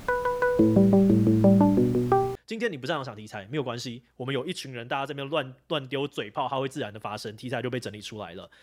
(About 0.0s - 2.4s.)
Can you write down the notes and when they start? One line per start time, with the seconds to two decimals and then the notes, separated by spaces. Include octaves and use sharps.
0.08 B4
0.25 B4
0.42 B4
0.59 A2
0.76 G3
0.93 G3
1.10 A2
1.27 A2
1.44 G3
1.61 D4
1.77 B2
1.95 B2
2.12 G4